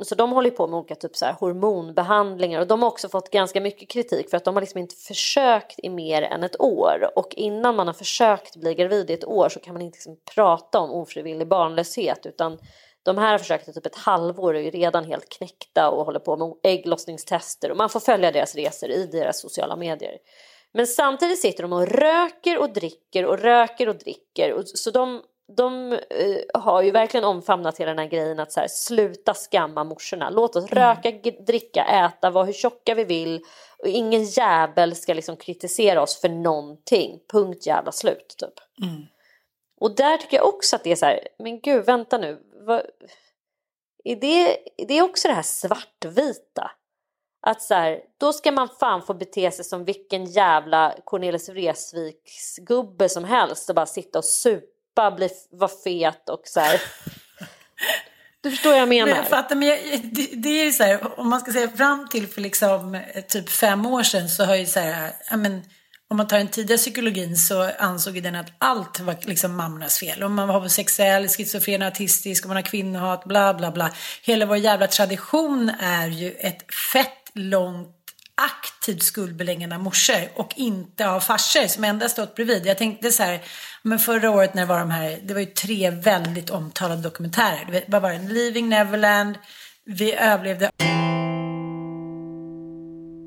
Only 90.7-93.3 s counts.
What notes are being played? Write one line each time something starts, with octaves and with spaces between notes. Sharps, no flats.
E3 C4 C5